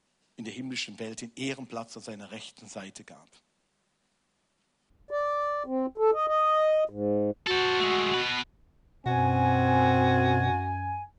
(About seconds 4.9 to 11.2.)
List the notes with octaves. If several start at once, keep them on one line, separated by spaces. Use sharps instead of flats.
D5
C4
A4
D#5
D#5
G#2
F#4 A4 C5
G#3 A3
B2 B4
F#2 B2 C4 F#4 G#5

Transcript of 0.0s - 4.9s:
in der himmlischen Welt den Ehrenplatz an seiner rechten Seite gab.